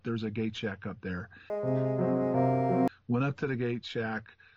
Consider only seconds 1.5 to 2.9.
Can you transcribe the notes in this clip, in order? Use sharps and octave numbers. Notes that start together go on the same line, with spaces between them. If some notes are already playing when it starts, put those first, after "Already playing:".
Already playing: G#3
C3
F#3 C4
C3 A#3
F#3 C4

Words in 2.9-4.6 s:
Went up to the gate shack,